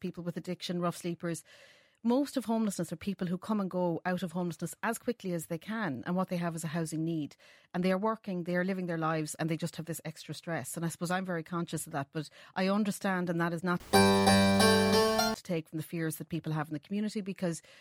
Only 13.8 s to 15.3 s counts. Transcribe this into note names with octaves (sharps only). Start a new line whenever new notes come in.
G2 G5
G2 G5
A3 G5
A3
F5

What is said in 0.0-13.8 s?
people with addiction, rough sleepers most of homelessness are people who come and go out of homelessness as quickly as they can, and what they have is a housing need. And they are working, they are living their lives, and they just have this extra stress. And I suppose I'm very conscious of that, but I understand, and that is not